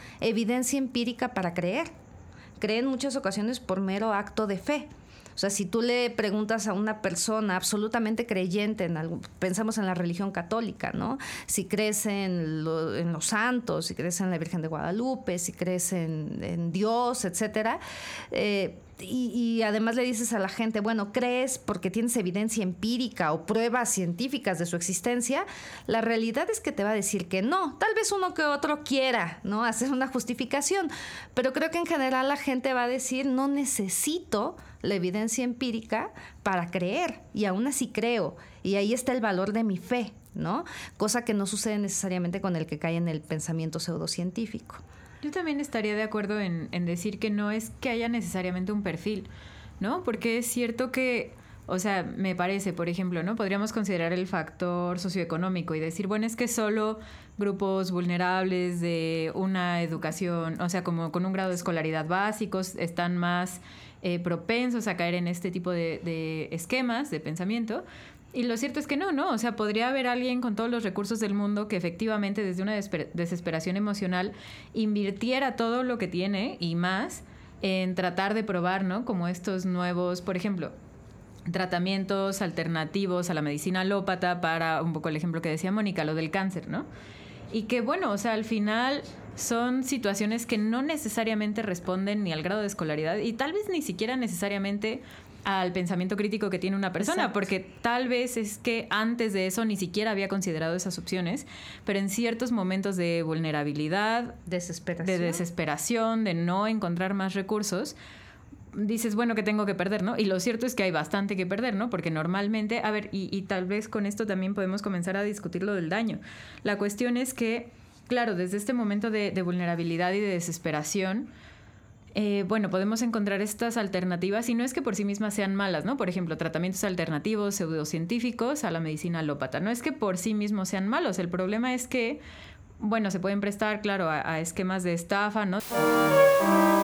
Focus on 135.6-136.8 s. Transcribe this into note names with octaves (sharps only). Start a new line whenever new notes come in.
D#3 G3 A#3 D5 F5
C#5
G3 D#4 E4 G4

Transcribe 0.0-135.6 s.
evidencia empírica para creer. Cree en muchas ocasiones por mero acto de fe. O sea, si tú le preguntas a una persona absolutamente creyente, en pensamos en la religión católica, ¿no? Si crees en, los santos, si crees en la Virgen de Guadalupe, si crees en, Dios, etcétera, eh, y, además le dices a la gente, bueno, crees porque tienes evidencia empírica o pruebas científicas de su existencia, la realidad es que te va a decir que no. Tal vez uno que otro quiera, ¿no? Hacer una justificación, pero creo que en general la gente va a decir, no necesito la evidencia empírica para creer y aún así creo. Y ahí está el valor de mi fe, ¿no? Cosa que no sucede necesariamente con el que cae en el pensamiento pseudocientífico. Yo también estaría de acuerdo en, decir que no es que haya necesariamente un perfil, ¿no? Porque es cierto que, o sea, me parece, por ejemplo, ¿no? Podríamos considerar el factor socioeconómico y decir, bueno, es que solo grupos vulnerables de una educación, o sea, como con un grado de escolaridad básicos, están más eh, propensos a caer en este tipo de esquemas de pensamiento. Y lo cierto es que no, ¿no? O sea, podría haber alguien con todos los recursos del mundo que efectivamente desde una desesperación emocional invirtiera todo lo que tiene y más en tratar de probar, ¿no? Como estos nuevos, por ejemplo, tratamientos alternativos a la medicina alópata para un poco el ejemplo que decía Mónica, lo del cáncer, ¿no? Y que bueno, o sea, al final son situaciones que no necesariamente responden ni al grado de escolaridad y tal vez ni siquiera necesariamente al pensamiento crítico que tiene una persona, porque tal vez es que antes de eso ni siquiera había considerado esas opciones, pero en ciertos momentos de vulnerabilidad, desesperación. de desesperación, de no encontrar más recursos, dices, bueno, ¿qué tengo que perder, no? Y lo cierto es que hay bastante que perder, ¿no? Porque normalmente, a ver, y, tal vez con esto también podemos comenzar a discutir lo del daño. La cuestión es que, claro, desde este momento de, vulnerabilidad y de desesperación, eh, bueno, podemos encontrar estas alternativas y no es que por sí mismas sean malas, ¿no? Por ejemplo, tratamientos alternativos pseudocientíficos a la medicina alópata. No es que por sí mismos sean malos, el problema es que, bueno, se pueden prestar, claro, a, a esquemas de estafa, ¿no?